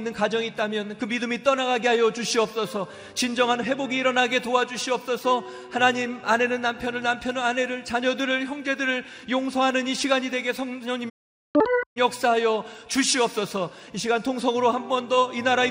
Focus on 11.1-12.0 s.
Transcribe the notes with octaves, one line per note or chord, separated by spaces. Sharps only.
D4
A4
B4